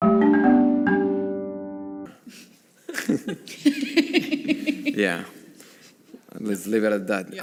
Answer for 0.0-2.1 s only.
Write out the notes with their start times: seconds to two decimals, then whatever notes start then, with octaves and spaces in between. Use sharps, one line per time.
0.02 G3 A3
0.21 D4
0.33 C#4
0.44 B3 D4
0.86 G3 C#4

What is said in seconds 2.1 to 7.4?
yeah. Let's leave it at that.